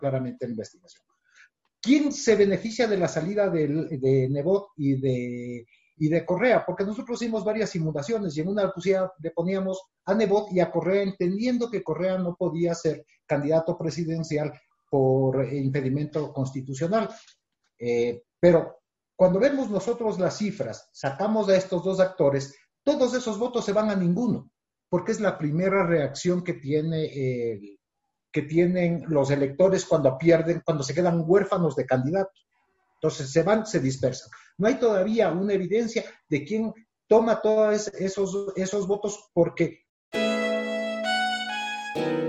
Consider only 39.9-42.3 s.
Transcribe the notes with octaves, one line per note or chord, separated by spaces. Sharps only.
A3 C#4 G#4 B4 E5
E5
F#5
G#5
D#3 F#3 B3 E4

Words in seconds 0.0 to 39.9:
claramente en la investigación. ¿Quién se beneficia de la salida de, de Nebot y de, y de Correa? Porque nosotros hicimos varias simulaciones y en una le poníamos a Nebot y a Correa, entendiendo que Correa no podía ser candidato presidencial por impedimento constitucional. Eh, pero cuando vemos nosotros las cifras, sacamos a estos dos actores, todos esos votos se van a ninguno, porque es la primera reacción que tiene que tienen los electores cuando pierden, cuando se quedan huérfanos de candidatos. Entonces se van, se dispersan. No hay todavía una evidencia de quién toma todos esos, esos votos porque